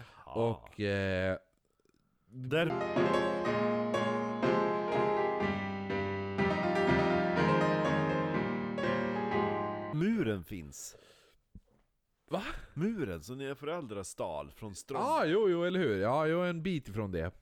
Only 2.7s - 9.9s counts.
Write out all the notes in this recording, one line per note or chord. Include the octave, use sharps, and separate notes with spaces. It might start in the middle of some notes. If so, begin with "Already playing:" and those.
Already playing: C3 F3 G#3 F5
D#5
C3 F3 G#3 C#5
C5
C#5
A#2 G#3 D#5
A#2 G#3 C#5
C3 F3 G#3 C5
A#4
C3 F3 G#3 G#4
G4
G2 G3 G4
G2 G3
F2 C3 G3 G4
D#4
F4
G4
F2 C3 G3 F4
D#4
F4
F2 D#3 G#3 A#4
C5
D#5
F2 D#3 G#3 C#5
C5
A#2 G3
C#5
A#2 G3 C5
G#4
G#2 F3 G#3 G4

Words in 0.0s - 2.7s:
Ja. Och... Eh, Där